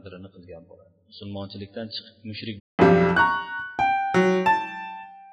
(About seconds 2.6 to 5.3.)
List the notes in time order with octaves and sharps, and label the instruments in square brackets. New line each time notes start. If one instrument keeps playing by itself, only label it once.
[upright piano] B1 F2 G3
A#5 C#6 F#6
G5
[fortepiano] F#3
A5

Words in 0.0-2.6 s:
birini qilgan bo'ladi. Musulmonchilikdan chiqib mushrik